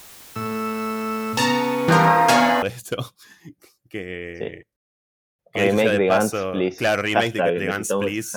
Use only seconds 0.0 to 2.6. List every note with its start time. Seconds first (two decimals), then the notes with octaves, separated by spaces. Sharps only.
0.36 A2 E6
1.37 C#3 B3 A5 A#5
1.88 E3 F3 G3 C4 D4 A#4
2.04 C4 A#5 D#6
2.28 E2 B3 D4 F5 G#5 C#6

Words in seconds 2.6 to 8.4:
de esto. que, que dicho Remake sea de Gantz, paso- please. Claro, remake de, Hashtag, de necesitamos please.